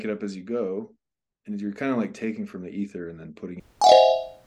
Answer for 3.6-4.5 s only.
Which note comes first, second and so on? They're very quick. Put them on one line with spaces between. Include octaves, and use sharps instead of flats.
G#5 F#5 E5 D#5 C5